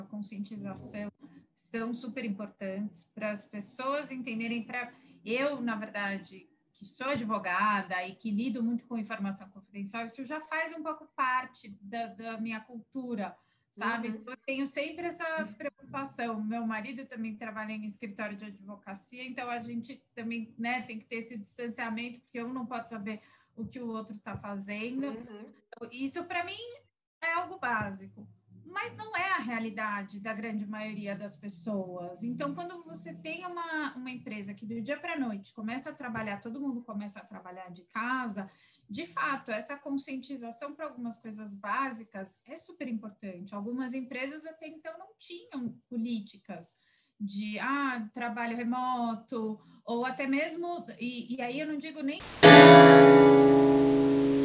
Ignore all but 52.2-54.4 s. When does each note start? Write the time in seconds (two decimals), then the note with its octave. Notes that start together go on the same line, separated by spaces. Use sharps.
52.43 C#3 E3 B3 C#4 D4 C#5